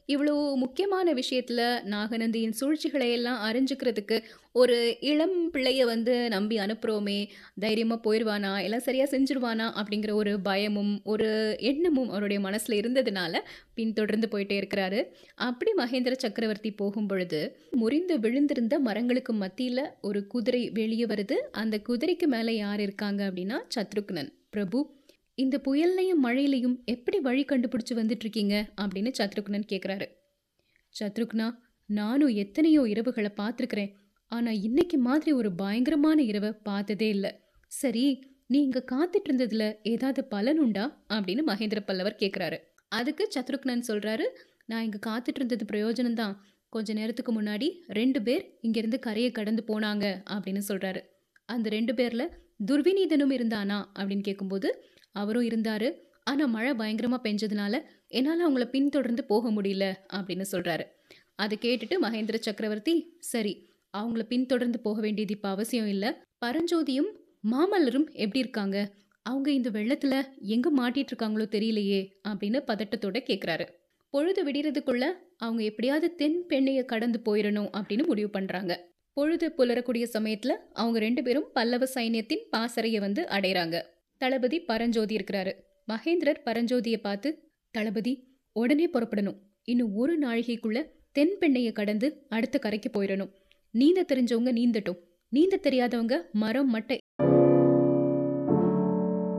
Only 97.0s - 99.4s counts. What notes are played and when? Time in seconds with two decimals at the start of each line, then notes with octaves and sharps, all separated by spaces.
97.19 C#3 F3 B3 D5
98.47 D3 F#3 A3